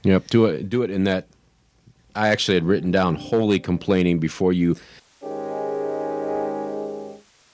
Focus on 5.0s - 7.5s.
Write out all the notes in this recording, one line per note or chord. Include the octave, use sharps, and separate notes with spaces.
G#2 D#3 G#3 C#4 G4 G#4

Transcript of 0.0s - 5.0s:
Yep, do it. Do it in that. I actually had written down holy complaining before you